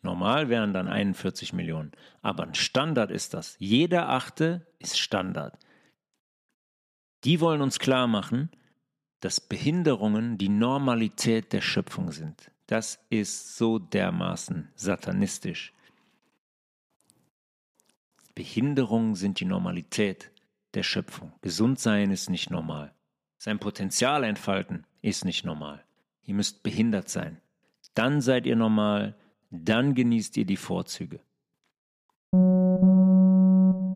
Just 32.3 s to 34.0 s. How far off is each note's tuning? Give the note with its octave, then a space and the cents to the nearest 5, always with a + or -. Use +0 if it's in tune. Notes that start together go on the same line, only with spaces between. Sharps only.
F#3 -5
F#3 +25